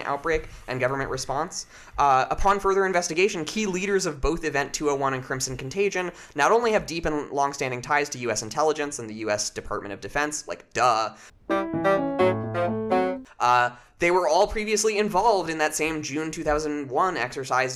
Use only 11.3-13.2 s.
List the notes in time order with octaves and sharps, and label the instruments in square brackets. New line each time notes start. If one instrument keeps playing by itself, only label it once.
[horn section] G3 [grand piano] E4
[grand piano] E3
[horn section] G3
[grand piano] C#4
[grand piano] A2 [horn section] F#3
[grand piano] A2
[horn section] F3
[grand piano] A3
[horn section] F#3 [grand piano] C4